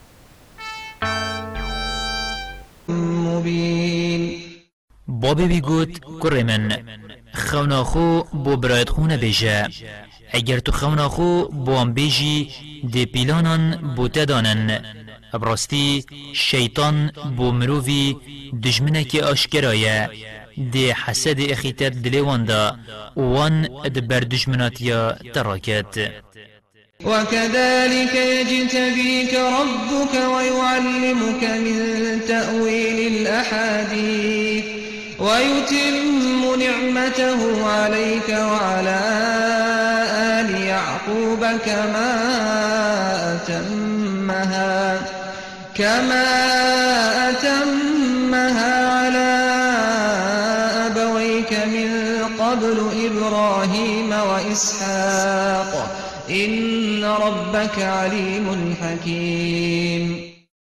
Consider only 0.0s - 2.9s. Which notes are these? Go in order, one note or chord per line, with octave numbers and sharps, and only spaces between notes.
A4
F#2 A3 G5
F#1 G5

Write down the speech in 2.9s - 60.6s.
مبين. بابی بیگوت کره من. خوناخو بو برایت خونه بیجه. اگر تو خوناخو بو هم بیجی دی پیلانان بو تدانن براستی شیطان بو دجمنك اشكرايا دي حسد اخيتات دليوان وان ادبر دجمناتيا تراكت وكذلك يجتبيك ربك ويعلمك من تأويل الأحاديث ويتم نعمته عليك وعلى آل يعقوب كما أتمها كما أتمها على أبويك من قبل إبراهيم وإسحاق إن ربك عليم حكيم.